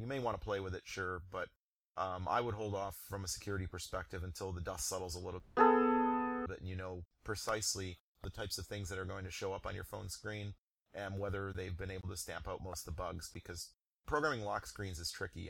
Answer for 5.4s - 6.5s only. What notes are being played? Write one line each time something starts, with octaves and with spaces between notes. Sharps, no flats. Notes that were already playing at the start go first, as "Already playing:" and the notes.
B3 G#4 A4